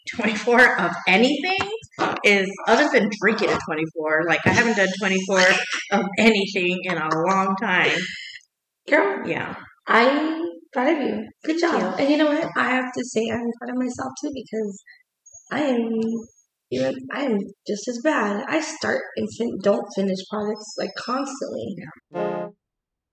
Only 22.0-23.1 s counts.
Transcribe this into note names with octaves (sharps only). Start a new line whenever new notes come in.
D3 F3 G#3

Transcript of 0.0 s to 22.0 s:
24 of anything is other than drinking at 24. Like I haven't done 24 of anything in a long time. Girl, Yeah. I'm proud of you. Good job. you. And you know what? I have to say I'm proud of myself too because I am even I am just as bad. I start and fin- don't finish projects like constantly.